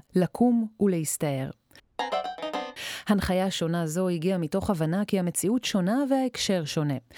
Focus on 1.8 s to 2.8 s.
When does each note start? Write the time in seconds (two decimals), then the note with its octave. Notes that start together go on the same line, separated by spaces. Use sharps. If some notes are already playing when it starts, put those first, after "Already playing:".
1.99 C4 B4 G#5 A#5
2.12 C5 D5 E5 F#5 G5
2.24 F#5 G5
2.38 E3 D#4
2.53 B3 C4 D4 C5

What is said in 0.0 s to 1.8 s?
לקום ולהסתער.